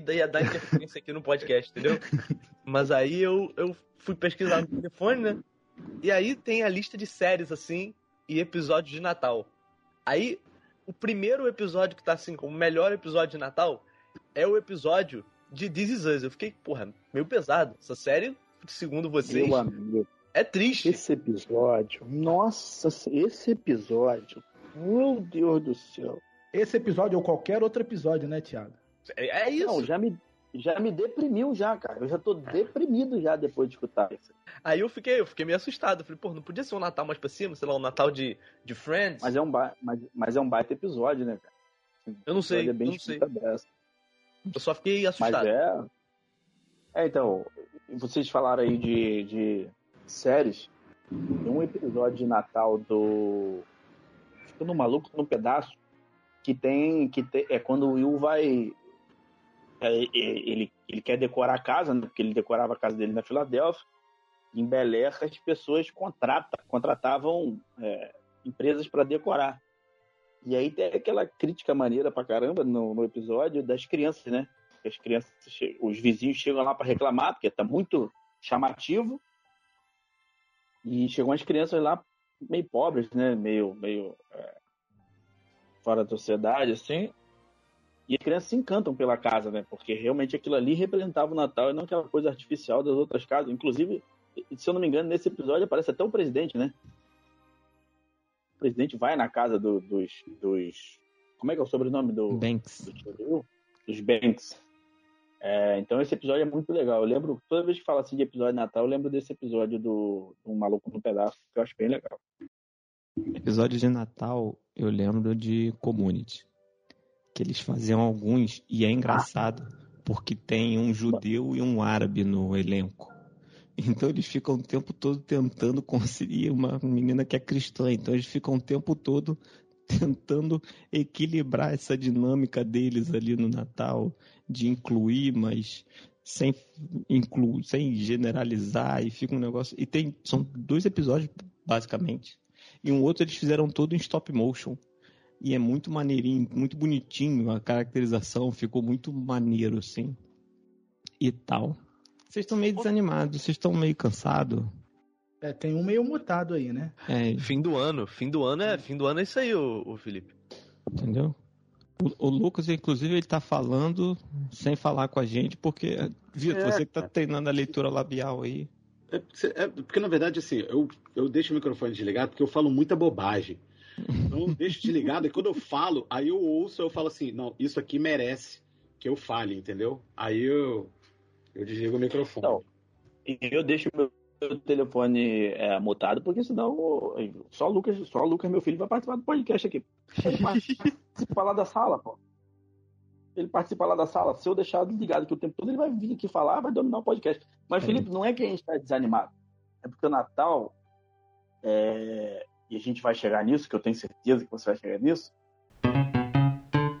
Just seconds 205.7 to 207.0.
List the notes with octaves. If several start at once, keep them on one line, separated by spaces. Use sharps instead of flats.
B2
C#3
B2
C#3
D3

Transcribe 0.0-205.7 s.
ia dar interferência aqui no podcast, entendeu? Mas aí eu, eu fui pesquisar no telefone, né? E aí tem a lista de séries, assim, e episódios de Natal. Aí, o primeiro episódio que tá assim, como o melhor episódio de Natal, é o episódio de This Is Us. Eu fiquei, porra, meio pesado. Essa série, segundo vocês, Meu amigo, é triste. esse episódio. Nossa, esse episódio. Meu Deus do céu. Esse episódio ou qualquer outro episódio, né, Thiago? É, é isso. Não, já me, já me deprimiu já, cara. Eu já tô deprimido já depois de escutar isso. Aí eu fiquei, eu fiquei meio assustado. Eu falei, pô, não podia ser um Natal mais pra cima, sei lá, um Natal de, de Friends? Mas é um, ba... mas, mas é um baita episódio, né, cara? Eu não sei, É bem eu não sei. dessa. Eu só fiquei Mas assustado. é. É, então, vocês falaram aí de, de séries. Tem um episódio de Natal do. Fico no maluco num pedaço. Que tem. Que é quando o Will vai. é, é, ele, ele quer decorar a casa, né? Porque ele decorava a casa dele na Filadélfia. Em Bel Air, as pessoas contrata, contratavam é, empresas para decorar. E aí tem aquela crítica maneira pra caramba no, no episódio das crianças, né? Que as crianças, os vizinhos chegam lá para reclamar, porque tá muito chamativo. E chegam as crianças lá meio pobres, né? Meio, meio é, fora da sociedade, assim. E as crianças se encantam pela casa, né? Porque realmente aquilo ali representava o Natal e não aquela coisa artificial das outras casas. Inclusive, se eu não me engano, nesse episódio aparece até o presidente, né? O presidente vai na casa do- dos, dos. Como é que é o sobrenome do, Banks. do? Dos Banks. É, então esse episódio é muito legal. Eu lembro, toda vez que fala assim de episódio de Natal, eu lembro desse episódio do, do Maluco no Pedaço, que eu acho bem legal. Episódio de Natal, eu lembro de Community. Que eles faziam alguns, e é engraçado, porque tem um judeu e um árabe no elenco. Então eles ficam o tempo todo tentando conseguir uma menina que é cristã. Então eles ficam o tempo todo tentando equilibrar essa dinâmica deles ali no Natal, de incluir, mas sem incluir, sem generalizar, e fica um negócio. E tem. São dois episódios, basicamente. E um outro eles fizeram todo em stop motion. E é muito maneirinho, muito bonitinho. A caracterização ficou muito maneiro, assim. E tal. Vocês estão meio desanimados, vocês estão meio cansados. É, tem um meio mutado aí, né? É, Fim do ano. Fim do ano é, fim do ano é isso aí, ô, ô Felipe. entendeu? O, o Lucas, inclusive, ele tá falando sem falar com a gente, porque, Vitor, É, você que tá treinando a leitura labial aí. É, porque- é porque, na verdade, assim, eu, eu deixo o microfone desligado porque eu falo muita bobagem. Então eu deixo desligado e quando eu falo, aí eu ouço, eu falo assim, não, isso aqui merece que eu fale, entendeu? Aí eu, eu desligo o microfone. Não. E eu deixo meu meu telefone é, mutado, porque senão o- só o Lucas, só o Lucas, meu filho, vai participar do podcast aqui. Ele participa lá da sala, pô. Ele participa lá da sala. Se eu deixar desligado aqui o tempo todo, ele vai vir aqui falar, vai dominar o podcast. Mas, É. Felipe, não é que a gente está desanimado. É porque o Natal, é, e a gente vai chegar nisso, que eu tenho certeza que você vai chegar nisso,